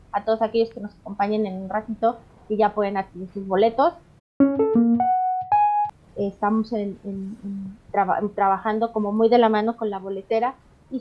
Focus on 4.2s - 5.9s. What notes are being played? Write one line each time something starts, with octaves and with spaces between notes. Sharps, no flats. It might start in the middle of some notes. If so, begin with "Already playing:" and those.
C#4
A4
A#3
F#5
G#5